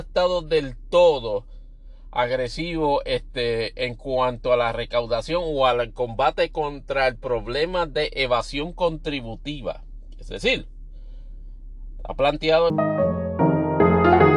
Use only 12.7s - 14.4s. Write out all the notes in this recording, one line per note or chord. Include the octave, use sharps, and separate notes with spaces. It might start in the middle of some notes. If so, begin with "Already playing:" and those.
Already playing: G#2 D#3
D#5
F1 C#5
F2 C3 D#3 A#4
F1 G#4
F4
F#4
D#3 G#4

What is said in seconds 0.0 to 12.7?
estado del todo agresivo este, en cuanto a la recaudación o al combate contra el problema de evasión contributiva. Es decir, ha planteado